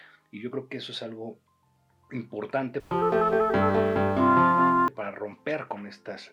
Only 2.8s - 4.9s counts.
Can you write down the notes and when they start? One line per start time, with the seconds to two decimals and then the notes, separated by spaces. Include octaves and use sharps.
2.91 F3 G4
3.01 A4
3.11 A3 G4
3.21 A4
3.30 A3 G4
3.40 A4
3.50 G2 G4
3.59 A4
3.69 G4
3.74 A3
3.96 G2
4.16 C3 F4
4.37 F3
4.58 C3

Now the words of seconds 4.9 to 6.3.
para romper con estas,